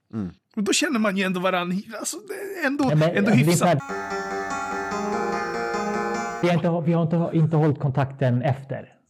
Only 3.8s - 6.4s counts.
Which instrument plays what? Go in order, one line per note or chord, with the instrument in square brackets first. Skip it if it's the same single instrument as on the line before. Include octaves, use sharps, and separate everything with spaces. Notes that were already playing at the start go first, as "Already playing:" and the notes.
Already playing: [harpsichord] C#4
G2
G3
G2
C#4
G2
G#3
A#2
F3
A#2
G#3
A#2
A#3